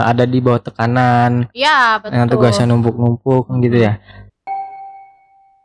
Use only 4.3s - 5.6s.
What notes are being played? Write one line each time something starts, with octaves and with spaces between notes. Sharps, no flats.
G5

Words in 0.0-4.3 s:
ada di bawah tekanan ya betul dengan tugasnya numpuk-numpuk gitu ya